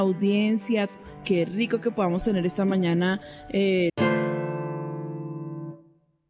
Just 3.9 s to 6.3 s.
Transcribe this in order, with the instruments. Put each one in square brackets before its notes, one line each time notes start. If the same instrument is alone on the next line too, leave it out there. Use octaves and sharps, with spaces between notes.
[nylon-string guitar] D3 E3 A3 F4 C5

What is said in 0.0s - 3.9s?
audiencia. Qué rico que podamos tener esta mañana eh,